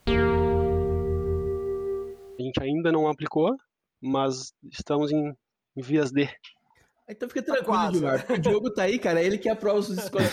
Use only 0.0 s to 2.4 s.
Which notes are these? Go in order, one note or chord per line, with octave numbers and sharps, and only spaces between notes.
F1 E2 A#3 G4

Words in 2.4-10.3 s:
A gente ainda não aplicou, mas estamos em, em vias de. Então fica tá tranquilo, tá Gilmar. O Diogo tá aí, cara. É ele que aprova os eu